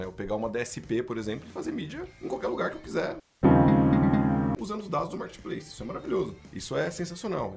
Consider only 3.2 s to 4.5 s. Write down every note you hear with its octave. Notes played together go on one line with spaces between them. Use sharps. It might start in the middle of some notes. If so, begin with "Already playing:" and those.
D#2 C#3 F3 G3 C4 D#4
G#3
G#3
G3
G#3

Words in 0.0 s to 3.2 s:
Eu pegar uma DSP, por exemplo, e fazer mídia em qualquer lugar que eu quiser